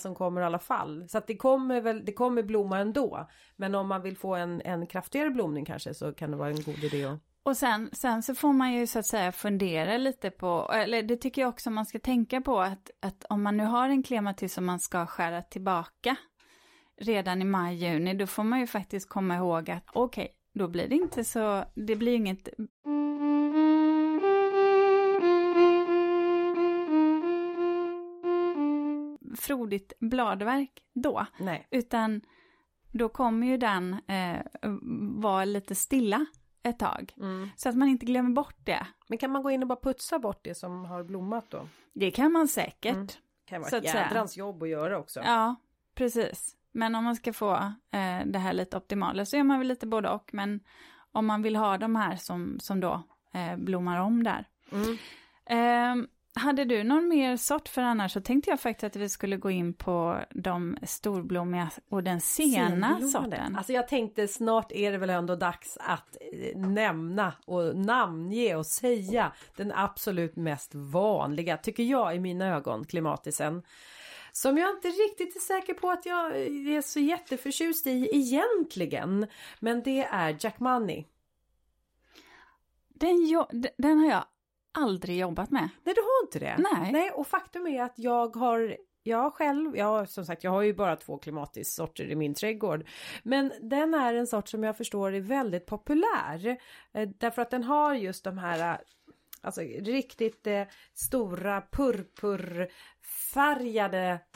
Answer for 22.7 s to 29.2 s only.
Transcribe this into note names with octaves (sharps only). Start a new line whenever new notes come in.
D4
D4
D#4
G4
G4
F4
F4
F4
F4
D#4
F4
F4
F4
D4